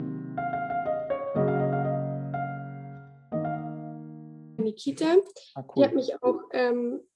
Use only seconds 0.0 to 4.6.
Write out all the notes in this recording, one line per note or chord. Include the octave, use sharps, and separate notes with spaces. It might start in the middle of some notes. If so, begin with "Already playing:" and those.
Already playing: C3 D#3 F#3 A#3
F5
F5
F5
D#5
C#5
C#3 F#3 A#3 D#5
F5
D#5
F5
D#5
F5
D#3 A#3 D#5
F5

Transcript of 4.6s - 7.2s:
mhm. Nikita. Ah, cool. Die hat mich auch ähm,